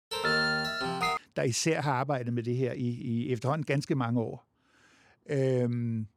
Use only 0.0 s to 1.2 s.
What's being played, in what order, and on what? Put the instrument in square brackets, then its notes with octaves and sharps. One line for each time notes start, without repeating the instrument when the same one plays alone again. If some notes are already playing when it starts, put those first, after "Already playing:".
[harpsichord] A4 A#4 C5
[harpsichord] D#2 D#3 [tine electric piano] E6 A6 [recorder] F6
[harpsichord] E5
C3 F3
[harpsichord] A#4 E5 G#5 [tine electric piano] F#5 D#6 C7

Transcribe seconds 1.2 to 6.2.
der især har arbejdet med det her i, i efterhånden ganske mange år. Øh,